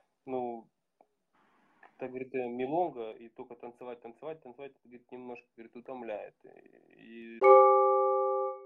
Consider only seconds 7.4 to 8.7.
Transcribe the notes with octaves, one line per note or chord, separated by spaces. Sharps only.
G4 C5 G#5 D6 C#7